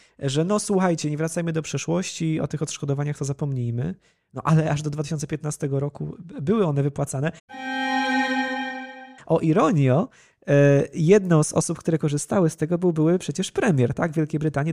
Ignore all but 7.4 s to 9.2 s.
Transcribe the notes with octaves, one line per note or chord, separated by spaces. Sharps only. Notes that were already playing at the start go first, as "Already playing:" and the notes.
C4 G5 G#5 A#6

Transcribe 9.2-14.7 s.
O ironio, e, jedną z osób, które korzystały z tego był były przecież premier, tak, Wielkiej Brytanii